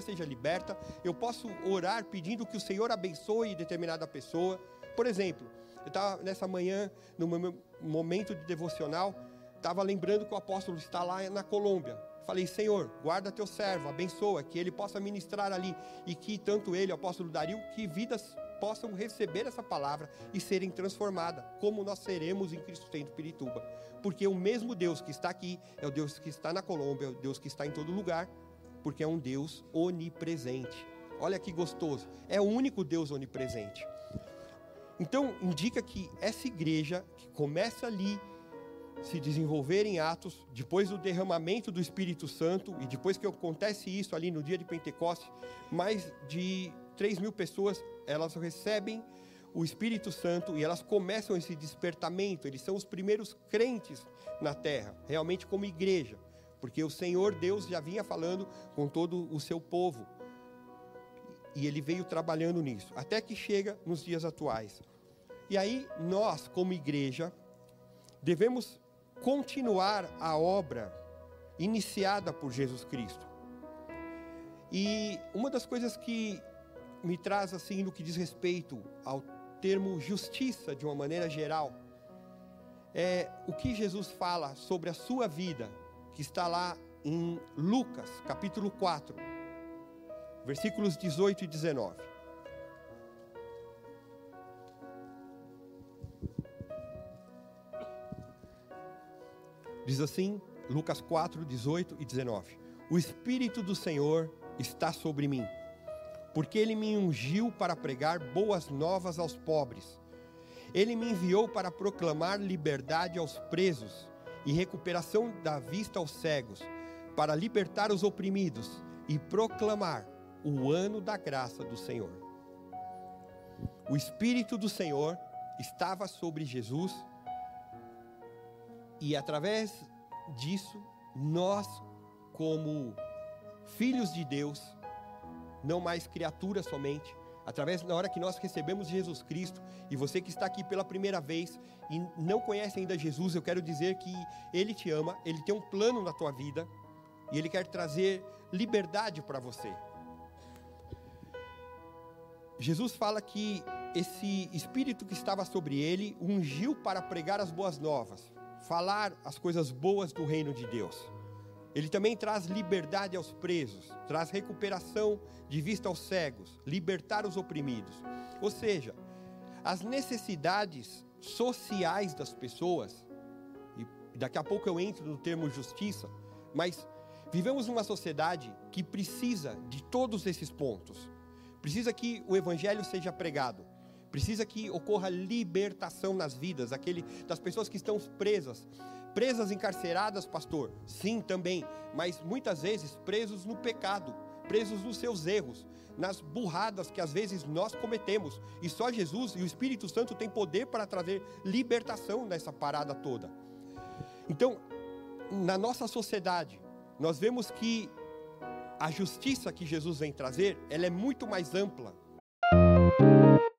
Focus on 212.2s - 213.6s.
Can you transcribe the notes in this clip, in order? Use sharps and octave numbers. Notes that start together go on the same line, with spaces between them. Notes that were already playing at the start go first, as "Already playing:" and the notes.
F5
F2 D#5
C5
C#3 G#3 D#4 G4
A#4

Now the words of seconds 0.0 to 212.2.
seja liberta, eu posso orar pedindo que o Senhor abençoe determinada pessoa. Por exemplo, eu estava nessa manhã, no meu momento de devocional, estava lembrando que o apóstolo está lá na Colômbia. Falei, Senhor, guarda teu servo, abençoa, que ele possa ministrar ali e que tanto ele, apóstolo Dario, que vidas possam receber essa palavra e serem transformadas, como nós seremos em Cristo Santo Pirituba. Porque o mesmo Deus que está aqui é o Deus que está na Colômbia, é o Deus que está em todo lugar, porque é um Deus onipresente. Olha que gostoso, é o único Deus onipresente. Então, indica que essa igreja que começa ali se desenvolver em Atos, depois do derramamento do Espírito Santo, e depois que acontece isso ali no dia de Pentecostes, mais de 3 mil pessoas, elas recebem o Espírito Santo e elas começam esse despertamento, eles são os primeiros crentes na terra, realmente como igreja, porque o Senhor Deus já vinha falando com todo o seu povo, e ele veio trabalhando nisso, até que chega nos dias atuais. E aí, nós, como igreja, devemos continuar a obra iniciada por Jesus Cristo. E uma das coisas que me traz assim no que diz respeito ao termo justiça de uma maneira geral é o que Jesus fala sobre a sua vida, que está lá em Lucas, capítulo 4, versículos 18 e 19. Diz assim, Lucas 4, 18 e 19: O Espírito do Senhor está sobre mim, porque ele me ungiu para pregar boas novas aos pobres. Ele me enviou para proclamar liberdade aos presos e recuperação da vista aos cegos, para libertar os oprimidos e proclamar o ano da graça do Senhor. O Espírito do Senhor estava sobre Jesus e através disso, nós, como filhos de Deus, não mais criaturas somente, através da hora que nós recebemos Jesus Cristo, e você que está aqui pela primeira vez e não conhece ainda Jesus, eu quero dizer que Ele te ama, Ele tem um plano na tua vida e Ele quer trazer liberdade para você. Jesus fala que esse Espírito que estava sobre ele ungiu para pregar as boas novas falar as coisas boas do reino de Deus. Ele também traz liberdade aos presos, traz recuperação de vista aos cegos, libertar os oprimidos. Ou seja, as necessidades sociais das pessoas, e daqui a pouco eu entro no termo justiça, mas vivemos numa sociedade que precisa de todos esses pontos. Precisa que o evangelho seja pregado, Precisa que ocorra libertação nas vidas aquele, das pessoas que estão presas. Presas encarceradas, pastor? Sim, também. Mas muitas vezes presos no pecado, presos nos seus erros, nas burradas que às vezes nós cometemos. E só Jesus e o Espírito Santo têm poder para trazer libertação nessa parada toda. Então, na nossa sociedade, nós vemos que a justiça que Jesus vem trazer, ela é muito mais ampla